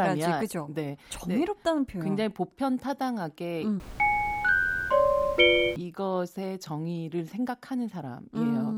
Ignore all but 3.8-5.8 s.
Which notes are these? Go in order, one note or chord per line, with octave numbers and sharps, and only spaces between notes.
G#5 C#7
F#6 G6
C#5 D5 C6
F4 B4 D5 C#7 D7 G7